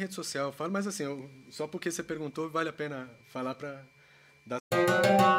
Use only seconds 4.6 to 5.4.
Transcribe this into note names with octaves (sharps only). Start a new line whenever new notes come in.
F3
F#3
G3
F#3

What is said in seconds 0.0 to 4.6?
rede social, eu falo, mas assim, eu- só porque você perguntou, vale a pena falar para dar